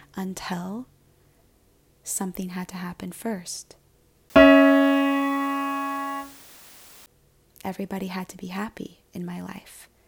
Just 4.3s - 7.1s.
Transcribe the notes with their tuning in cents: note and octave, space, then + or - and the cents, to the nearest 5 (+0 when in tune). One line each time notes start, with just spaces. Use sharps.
C#4 +0 E5 -40